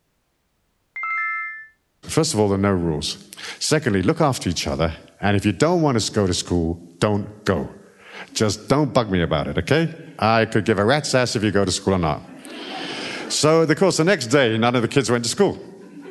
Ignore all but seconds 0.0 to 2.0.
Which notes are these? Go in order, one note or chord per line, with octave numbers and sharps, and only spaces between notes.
C7
E6
C7
A6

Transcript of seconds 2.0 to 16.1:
First of all, there are no rules. Secondly, look after each other. And if you don't want to go to school, don't go. Just don't bug me about it, okay? I could give a rat's ass if you go to school or not. So, of course, the next day, none of the kids went to school.